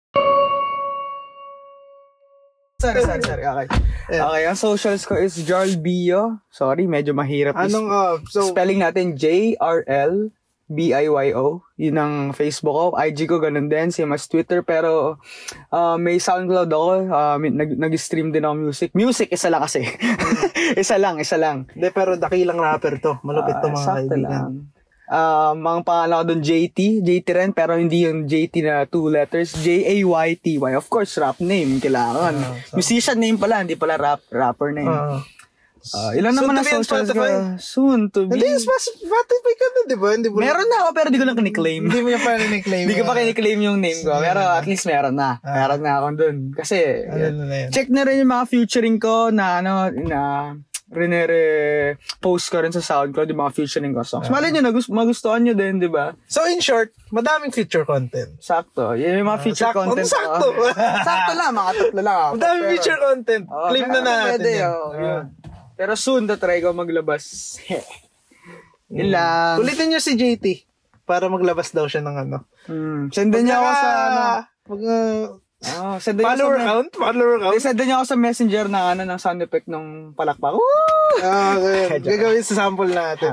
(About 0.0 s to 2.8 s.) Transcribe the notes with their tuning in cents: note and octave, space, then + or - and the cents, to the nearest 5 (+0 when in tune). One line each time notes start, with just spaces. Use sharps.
C#5 +10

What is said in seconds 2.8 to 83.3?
sorry, sorry, sorry. Okay. Okay, ang socials ko is Jarl Bio. Sorry, medyo mahirap. Anong, uh, so, Spelling natin J-R-L B-I-Y-O. Yun ang Facebook ko. IG ko ganun din. Same as Twitter. Pero uh, may SoundCloud ako. Uh, nag- nag-stream din ako music. Music, isa lang kasi. isa lang, isa lang. Hindi, pero dakilang rapper to. Malupit to Ah, mga kaibigan. lang. Um, ang pangalan ko doon JT. JT rin, pero hindi yung JT na two letters. J-A-Y-T-Y. Of course, rap name. Kailangan. Musician name pala, hindi pala rap rapper name. Ah. Ah, ilan Soon naman on socials? Spotify. Soon to be. Hindi, mas Spotify ka na, di ba? Hindi mo Meron na ako, pero di ko lang kiniklaim. Hindi mo yung pa rin-claim. Hindi ko pa kiniklaim yung name ko. Pero at least meron na. Meron na ako dun. Kasi, Ano na check na rin yung mga featuring ko na ano, na rinere post ko rin sa SoundCloud yung mga featuring ko songs. Malay nyo, nagus- magustuhan nyo din, di ba? So, in short, madaming feature content. Sakto. Yun yung mga feature sakto- content. ko. sakto. sakto lang, mga tatlo lang ako. Madaming feature content. Oo, Claim na natin pwede, yan. oo, Ah. yun. Pero soon, try ko maglabas. Yun lang. Ulitin nyo si JT para maglabas daw siya ng ano. Hmm. Sendan niyo ako sa, ano, Mag, uh, oh, sendan niyo follower sa, count? Follower count? Sendan niyo ako sa messenger ng ano, ng sound effect ng palakpak. Woo! Ah, okay. Gagawin sa sample natin.